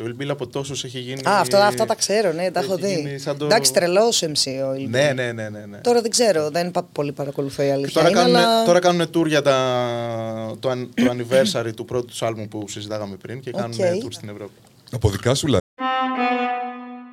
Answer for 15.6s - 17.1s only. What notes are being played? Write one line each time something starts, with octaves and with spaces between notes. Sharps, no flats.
C4
B3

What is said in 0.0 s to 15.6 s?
ο Bill από τόσους έχει γίνει. Α, αυτά, αυτά τα ξέρω, ναι, τα έχω έχει γίνει δει. σαν το- Εντάξει, τρελό MC ο Ηλμπή. Ναι, ναι, ναι. ναι, ναι. Τώρα δεν ξέρω, δεν πα- πολύ παρακολουθώ η Και αλήθεια. τώρα, είναι, κάνουν, αλλά... τώρα κάνουν tour για τα, το, an- το anniversary του πρώτου τους άλμπουμ που συζητάγαμε πριν και κάνουν Οκ. tour στην Ευρώπη. Από δικά σου live,